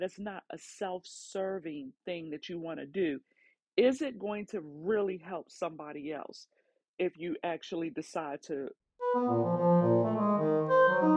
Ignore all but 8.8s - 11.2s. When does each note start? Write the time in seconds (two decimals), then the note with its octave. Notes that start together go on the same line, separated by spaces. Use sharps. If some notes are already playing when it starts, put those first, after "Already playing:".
9.02 B4
9.15 B3
9.29 A#2
9.44 F3
9.57 F3
9.81 A#2
10.03 A3
10.15 G#3
10.38 D#3
10.69 C5
10.88 F#3
11.02 D#4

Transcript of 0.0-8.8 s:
it's not a self-serving thing that you want to do. Is it going to really help somebody else if you actually decide to